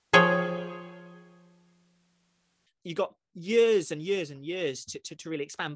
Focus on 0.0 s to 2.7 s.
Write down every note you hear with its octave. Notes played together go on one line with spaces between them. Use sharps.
F3 G#4 C#5 G5